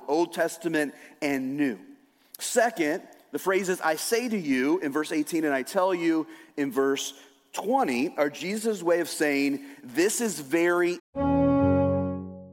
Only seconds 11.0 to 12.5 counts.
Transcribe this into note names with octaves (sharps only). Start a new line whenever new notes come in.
E2 B2 C#4
F#2 C#3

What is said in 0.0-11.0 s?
Old Testament and New. Second, the phrases I say to you in verse 18 and I tell you in verse 20 are Jesus' way of saying this is very